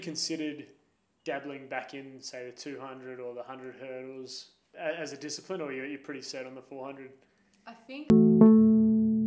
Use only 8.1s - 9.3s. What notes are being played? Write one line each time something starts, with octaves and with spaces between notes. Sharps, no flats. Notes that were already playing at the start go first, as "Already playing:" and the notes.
Already playing: E3 A3 F#4
A3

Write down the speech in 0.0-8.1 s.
considered dabbling back in, say, the 200 or the 100 hurdles as a discipline, or are you're, pretty set on the 400? I think